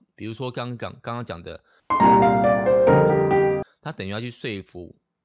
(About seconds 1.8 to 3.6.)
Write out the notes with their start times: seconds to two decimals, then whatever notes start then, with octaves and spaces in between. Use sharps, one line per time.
1.90 C6
2.00 C2 A#2 G3 A#5
2.22 F5
2.44 D5
2.66 C5
2.87 F2 D3 G3 A#4
3.09 G4
3.31 G4